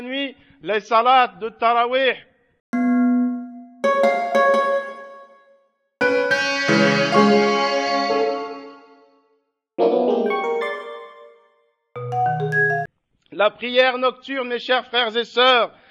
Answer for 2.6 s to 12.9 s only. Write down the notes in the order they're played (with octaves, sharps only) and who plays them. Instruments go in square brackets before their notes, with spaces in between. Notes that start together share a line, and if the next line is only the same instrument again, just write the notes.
[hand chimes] B3
[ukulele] C#5
F5
C#5
C#5
[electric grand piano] C#4 B4 D7 [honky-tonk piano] F#6
[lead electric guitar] C#4 [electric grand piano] G6
[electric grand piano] C#3 E3 G#3
[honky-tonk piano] G#3 F4 [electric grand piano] F5 C#6
[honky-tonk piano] A4
[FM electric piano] F3 F#3 A#3 C#4 D4 E4
B3
G#3 A#3 G4
G5 C#6
A#4
D5 C6 A6
[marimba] B2
F#5
D#3
G#4
G#6
F5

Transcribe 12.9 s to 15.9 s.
la prière nocturne, mes chers frères et sœurs,